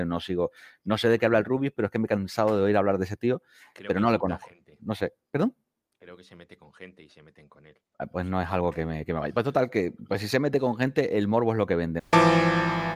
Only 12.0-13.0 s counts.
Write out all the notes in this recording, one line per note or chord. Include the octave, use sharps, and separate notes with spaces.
G#1 E3 F3 A5 D6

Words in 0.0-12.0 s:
No sigo, no sé de qué habla el Rubius, pero es que me he cansado de oír hablar de ese tío, pero no le conozco. No sé, ¿perdón? Creo que se mete con gente y se meten con él. Ah, pues no es algo que me, que me vaya. Pues total, que pues si se mete con gente, el morbo es lo que vende,